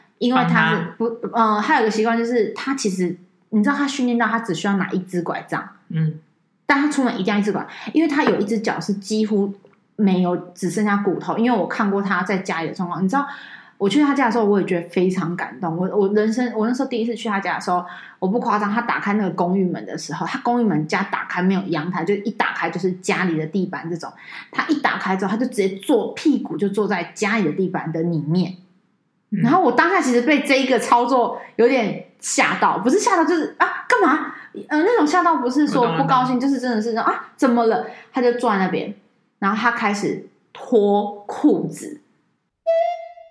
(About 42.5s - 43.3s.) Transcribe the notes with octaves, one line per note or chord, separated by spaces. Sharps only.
E5
F5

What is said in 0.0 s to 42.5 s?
因为他是不，嗯，还有一个习惯就是，他其实你知道，他训练到他只需要拿一支拐杖，嗯，但他出门一定要一支拐，因为他有一只脚是几乎。没有，只剩下骨头。因为我看过他在家里的状况，你知道，我去他家的时候，我也觉得非常感动。我我人生，我那时候第一次去他家的时候，我不夸张，他打开那个公寓门的时候，他公寓门家打开没有阳台，就一打开就是家里的地板这种。他一打开之后，他就直接坐屁股就坐在家里的地板的里面。嗯、然后我当下其实被这一个操作有点吓到，不是吓到，就是啊，干嘛？呃，那种吓到不是说不高兴，就是真的是说啊，怎么了？他就坐在那边。然后他开始脱裤子，